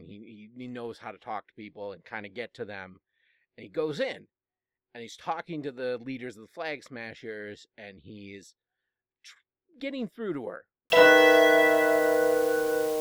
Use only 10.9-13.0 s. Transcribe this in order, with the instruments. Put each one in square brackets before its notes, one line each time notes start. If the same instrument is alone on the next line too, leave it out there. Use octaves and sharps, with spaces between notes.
[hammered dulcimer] D#3 B5 [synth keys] B4 F#6 [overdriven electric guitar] E5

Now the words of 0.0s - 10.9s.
He, he, he knows how to talk to people and kind of get to them. And he goes in and he's talking to the leaders of the flag smashers and he's tr- getting through to her.